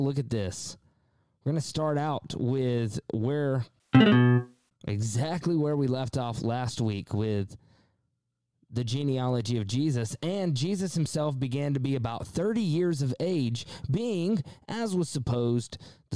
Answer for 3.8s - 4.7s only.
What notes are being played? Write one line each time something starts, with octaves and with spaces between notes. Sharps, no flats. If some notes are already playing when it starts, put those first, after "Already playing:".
C3
A3
G#3
B2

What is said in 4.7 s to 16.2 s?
exactly where we left off last week with the genealogy of Jesus, and Jesus himself began to be about 30 years of age, being, as was supposed, the